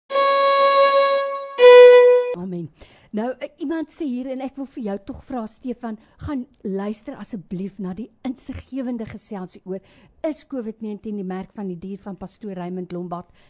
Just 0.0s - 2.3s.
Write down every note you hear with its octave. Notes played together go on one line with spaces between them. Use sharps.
C#5
B4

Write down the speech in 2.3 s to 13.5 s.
Amen. Nou eh, iemand sê hier en ek wil vir jou tog vra Stefan, gaan luister asseblief na die insiggewende geselsie oor is COVID-19 die merk van die dier van pastoor Raymond Lombard.